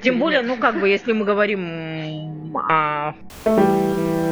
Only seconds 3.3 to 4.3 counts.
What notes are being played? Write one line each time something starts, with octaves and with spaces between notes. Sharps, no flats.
A3
E3 G3
E3